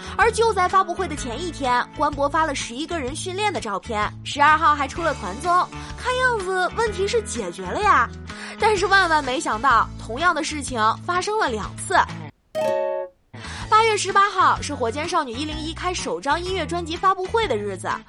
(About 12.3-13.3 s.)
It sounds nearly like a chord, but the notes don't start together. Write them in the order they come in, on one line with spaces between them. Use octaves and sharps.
D#5 F#5 A5 C#5 F#4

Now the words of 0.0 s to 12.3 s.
而就在发布会的前一天，官博发了十一个人训练的照片，十二号还出了团综，看样子问题是解决了呀。但是万万没想到，同样的事情发生了两次。